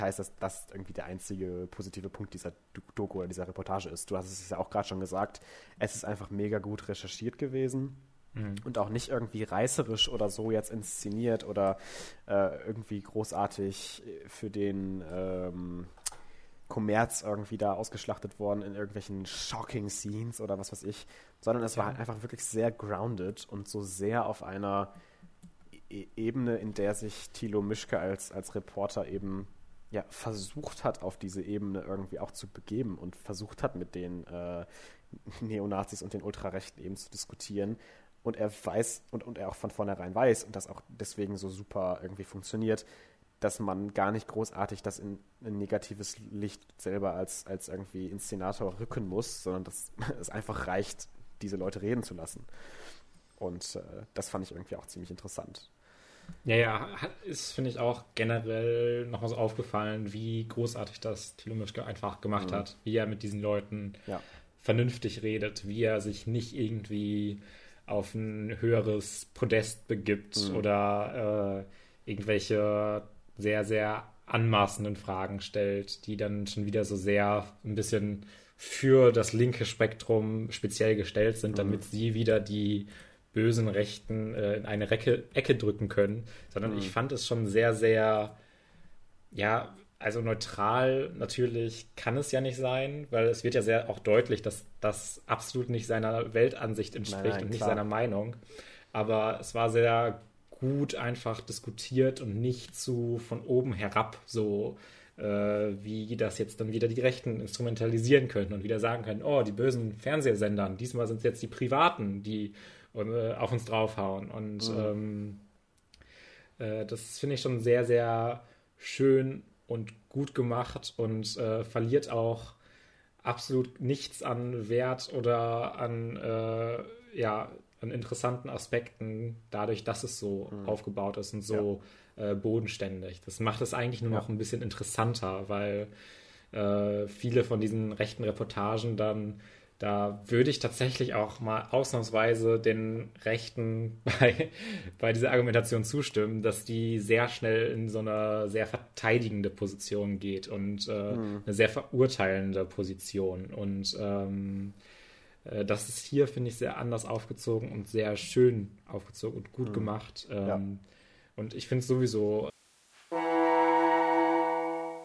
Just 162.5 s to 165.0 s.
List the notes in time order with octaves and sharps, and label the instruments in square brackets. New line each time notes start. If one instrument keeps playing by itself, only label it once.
[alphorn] E3 [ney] E4 [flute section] F#5 A#5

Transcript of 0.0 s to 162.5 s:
heißt, dass das irgendwie der einzige positive Punkt dieser Doku oder dieser Reportage ist. Du hast es ja auch gerade schon gesagt, es ist einfach mega gut recherchiert gewesen mhm. und auch nicht irgendwie reißerisch oder so jetzt inszeniert oder äh, irgendwie großartig für den ähm, Kommerz irgendwie da ausgeschlachtet worden in irgendwelchen shocking Scenes oder was weiß ich, sondern es war halt einfach wirklich sehr grounded und so sehr auf einer e Ebene, in der sich Thilo Mischke als, als Reporter eben ja, versucht hat, auf diese Ebene irgendwie auch zu begeben und versucht hat, mit den äh, Neonazis und den Ultrarechten eben zu diskutieren und er weiß und, und er auch von vornherein weiß und das auch deswegen so super irgendwie funktioniert, dass man gar nicht großartig das in ein negatives Licht selber als, als irgendwie Inszenator rücken muss, sondern dass es einfach reicht, diese Leute reden zu lassen. Und äh, das fand ich irgendwie auch ziemlich interessant. Ja, ja, ist, finde ich, auch generell nochmal so aufgefallen, wie großartig das Thilo Mischke einfach gemacht mhm. hat, wie er mit diesen Leuten ja. vernünftig redet, wie er sich nicht irgendwie auf ein höheres Podest begibt mhm. oder äh, irgendwelche sehr, sehr anmaßenden Fragen stellt, die dann schon wieder so sehr ein bisschen für das linke Spektrum speziell gestellt sind, mhm. damit sie wieder die bösen Rechten äh, in eine Recke, Ecke drücken können, sondern mhm. ich fand es schon sehr, sehr, ja, also neutral natürlich kann es ja nicht sein, weil es wird ja sehr auch deutlich, dass das absolut nicht seiner Weltansicht entspricht nein, nein, und nicht klar. seiner Meinung. Aber es war sehr gut einfach diskutiert und nicht zu von oben herab so äh, wie das jetzt dann wieder die Rechten instrumentalisieren könnten und wieder sagen können, oh, die bösen Fernsehsendern, diesmal sind es jetzt die Privaten, die äh, auf uns draufhauen. Und mhm. ähm, äh, das finde ich schon sehr, sehr schön und gut gemacht und äh, verliert auch absolut nichts an Wert oder an, äh, ja, an interessanten Aspekten, dadurch, dass es so mhm. aufgebaut ist und so ja. äh, bodenständig. Das macht es eigentlich nur ja. noch ein bisschen interessanter, weil äh, viele von diesen rechten Reportagen dann da würde ich tatsächlich auch mal ausnahmsweise den Rechten bei, bei dieser Argumentation zustimmen, dass die sehr schnell in so eine sehr verteidigende Position geht und äh, mhm. eine sehr verurteilende Position. Und ähm, äh, das ist hier, finde ich, sehr anders aufgezogen und sehr schön aufgezogen und gut mhm. gemacht. Ähm, ja. Und ich finde sowieso